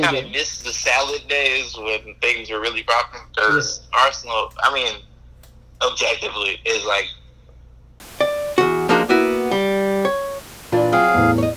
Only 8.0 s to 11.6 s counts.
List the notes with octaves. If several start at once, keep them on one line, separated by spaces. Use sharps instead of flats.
D5
E2 F#4
F3 G#3 A#3 D4 D#4 F#4
A#3 B3 E4 F#4
G3
C#5
A#2 E3 D4 F4
F#3 C4 G#4 F5
E2 A2
C#5 D#5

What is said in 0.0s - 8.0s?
like game. Missed the salad days when things were really popping because yeah. Arsenal. I mean, objectively, is like